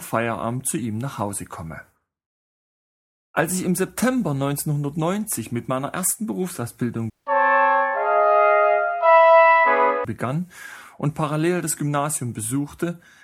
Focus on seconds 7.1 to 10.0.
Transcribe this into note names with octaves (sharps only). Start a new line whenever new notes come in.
C4 C#5 A5
G#4 D#5 F5
E5 B5
B3 D4 G#4 B4 C#5